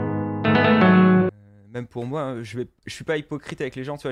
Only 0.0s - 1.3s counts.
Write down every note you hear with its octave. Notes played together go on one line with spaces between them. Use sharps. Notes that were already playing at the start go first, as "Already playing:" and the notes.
Already playing: G#2 D#3 B3
G#2 D#3 A3
B3
A3
F#3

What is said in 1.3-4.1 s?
Même pour moi, hein, je, vais, je suis pas hypocrite avec les gens, tu vois,